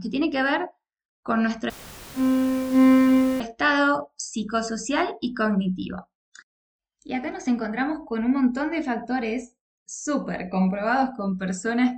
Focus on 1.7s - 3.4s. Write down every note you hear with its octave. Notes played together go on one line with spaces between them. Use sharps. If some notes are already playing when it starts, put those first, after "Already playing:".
C4
C4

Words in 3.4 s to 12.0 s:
estado psicosocial y cognitivo. Y acá nos encontramos con un montón de factores súper comprobados con personas